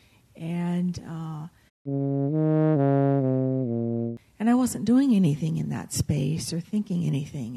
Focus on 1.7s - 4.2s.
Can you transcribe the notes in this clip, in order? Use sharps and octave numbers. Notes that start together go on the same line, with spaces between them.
C#3
D#3
C#3
C3
A#2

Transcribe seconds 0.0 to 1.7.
and uh,